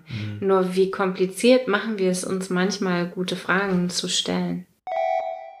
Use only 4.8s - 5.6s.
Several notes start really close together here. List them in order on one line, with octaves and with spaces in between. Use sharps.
F#5 E5 G5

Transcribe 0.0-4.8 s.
Mhm. Nur wie kompliziert machen wir es uns manchmal, gute Fragen zu stellen?